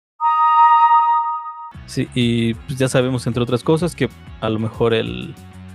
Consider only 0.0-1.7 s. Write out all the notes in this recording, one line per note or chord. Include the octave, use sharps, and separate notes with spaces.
A#5 D#6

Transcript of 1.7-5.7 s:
Sí, y pues ya sabemos, entre otras cosas, que a lo mejor el,